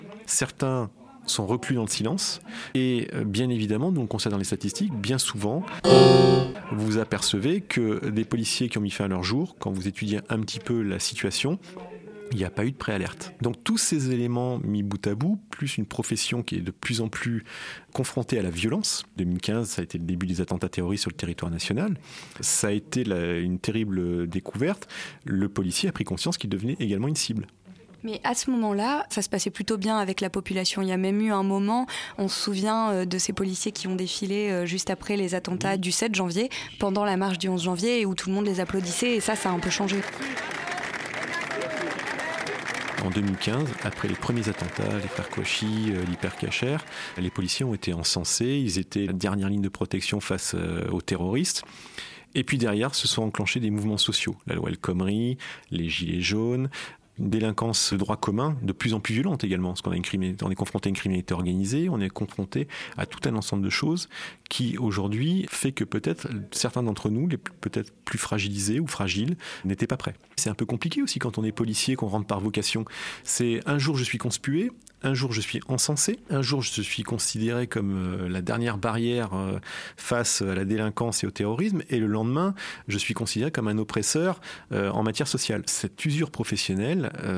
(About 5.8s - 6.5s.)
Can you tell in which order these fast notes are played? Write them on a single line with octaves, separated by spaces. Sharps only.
F3 F#2 C3